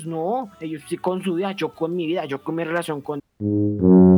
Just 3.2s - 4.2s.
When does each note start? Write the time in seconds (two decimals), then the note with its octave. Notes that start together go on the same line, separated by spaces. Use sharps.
3.41 G#2
3.81 F#2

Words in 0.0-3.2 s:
No, ellos sí con su vida, yo con mi vida, yo con mi relación con